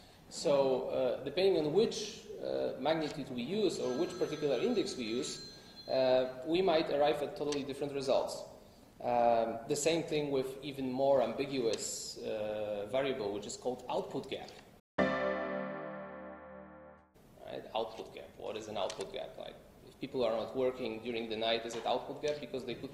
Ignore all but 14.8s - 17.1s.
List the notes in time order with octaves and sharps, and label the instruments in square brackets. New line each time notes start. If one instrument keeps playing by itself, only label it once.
[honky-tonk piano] D#2 G3 C4 D5 E5